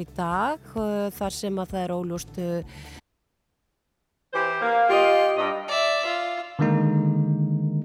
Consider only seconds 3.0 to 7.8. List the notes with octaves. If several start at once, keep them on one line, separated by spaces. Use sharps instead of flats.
E3 G4 C5
A#3
F4 G4 D#5
G2 D#5
D5 E5
F4
D3 D#3 G#3 A#3 D#4